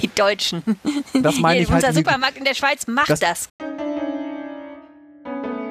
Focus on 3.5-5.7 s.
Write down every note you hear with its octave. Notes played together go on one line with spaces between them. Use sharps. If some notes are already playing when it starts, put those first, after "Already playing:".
C#4 D#4
D4 E4
C#4 D#4
B3 C#4
A3 B3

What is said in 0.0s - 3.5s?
Die Deutschen. Das meine Hier, ich halt. Unser Supermarkt in der Schweiz macht Das- das.